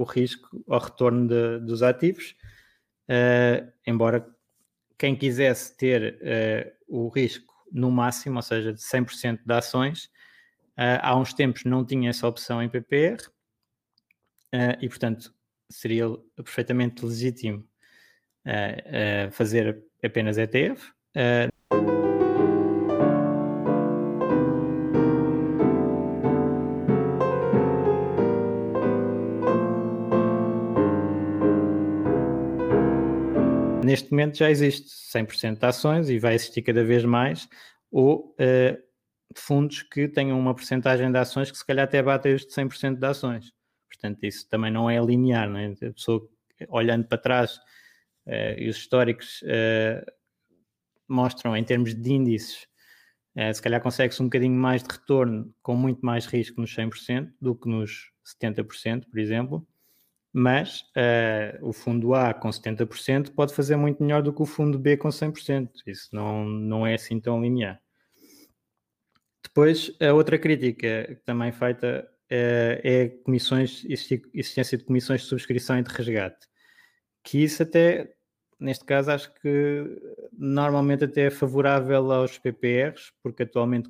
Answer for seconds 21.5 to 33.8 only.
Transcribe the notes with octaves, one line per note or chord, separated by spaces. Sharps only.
G#2 E3 G#3 C5
B4
G4
F#4
G#2 E3 G#3 G4
D5
D3 F3 A3 D4 F4 C#5
D3 F3 A3 D4 F4 B4
C5
E2 C3 D#3 B4
E2 C3 D#3 A#4
F2 D3 G3 B3 E4 A4
F2 D3 G3 B3 E4 A4
F2 C#3 F#3 A4
C5
B4
A#4
F2 C#3 F#3 A4
G#4
A2 E3 G3 B3 A#4
C5
A2 E3 G3 B3 B4
B4
A#2 F3 A3 C5
A#2 F3 A3 C5
G2 D#3 G#3 C5
G2 D#3 G#3 C5
C#2 C3 E3 G#3 B4
B4
C#2 C3 E3 G#3 A#4
F2 C3 E3 A3 D4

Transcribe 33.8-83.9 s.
neste momento já existe 100% de ações e vai existir cada vez mais, ou uh, fundos que tenham uma porcentagem de ações que se calhar até batem os de 100% de ações. Portanto, isso também não é linear, não é? A pessoa olhando para trás uh, e os históricos mostram em termos de índices, se calhar consegue-se um bocadinho mais de retorno com muito mais risco nos 100% do que nos 70%, por exemplo mas uh, o fundo A com 70% pode fazer muito melhor do que o fundo B com 100%. Isso não, não é assim tão linear. Depois, a outra crítica também feita uh, é comissões, existência de comissões de subscrição e de resgate. Que isso até, neste caso, acho que normalmente até é favorável aos PPRs, porque atualmente